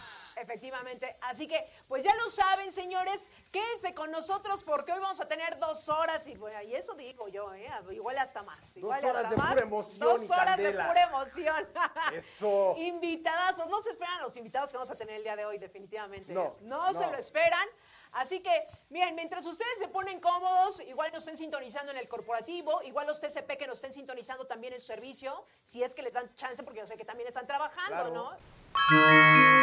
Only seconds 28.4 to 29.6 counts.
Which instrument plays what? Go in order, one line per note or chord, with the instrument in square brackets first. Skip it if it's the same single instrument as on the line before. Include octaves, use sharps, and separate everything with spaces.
[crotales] C#6 E6 G#6
[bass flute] D#3 [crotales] F6 G#6 B6
[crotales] A#6 C#7
[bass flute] C4 [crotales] A#6 D#7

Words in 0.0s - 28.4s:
Efectivamente. Así que, pues ya lo saben, señores, quédense con nosotros porque hoy vamos a tener dos horas y, bueno, y eso digo yo, ¿eh? igual hasta más. Igual horas hasta de más. pura emoción Dos y horas candela. de pura emoción. Eso. Invitadazos. No se esperan los invitados que vamos a tener el día de hoy, definitivamente. No, no se lo esperan. Así que, miren, mientras ustedes se ponen cómodos, igual nos estén sintonizando en el corporativo, igual los TCP que nos estén sintonizando también en su servicio, si es que les dan chance, porque yo sé que también están trabajando, Claro, ¿no?